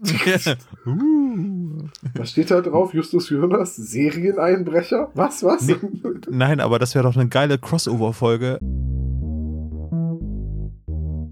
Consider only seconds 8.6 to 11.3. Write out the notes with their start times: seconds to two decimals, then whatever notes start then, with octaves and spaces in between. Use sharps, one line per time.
8.61 C2
9.22 D#2
9.72 D#2
9.92 E3
10.21 G#1
10.88 D#2